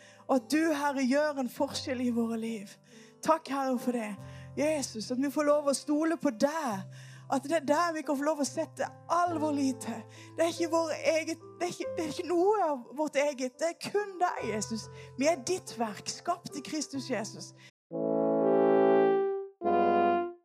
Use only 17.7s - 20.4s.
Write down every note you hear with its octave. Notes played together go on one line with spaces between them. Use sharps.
E3 A3 C#4
G4
G2 G#3 B3 F4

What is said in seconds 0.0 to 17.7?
Og at du, Herre, gjør en forskjell i våre liv. Takk, Herre, for det. Jesus, at vi får lov å stole på deg at det er der vi kan få lov å sette all vår lit til. Det er ikke, vår eget, det er ikke, det er ikke noe av vårt eget. Det er kun deg, Jesus. Vi er ditt verk, skapt i Kristus Jesus,